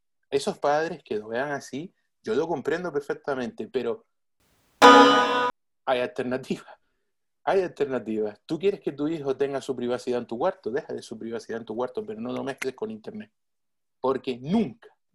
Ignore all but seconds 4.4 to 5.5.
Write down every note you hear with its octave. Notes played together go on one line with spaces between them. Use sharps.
C#3 G#3 B3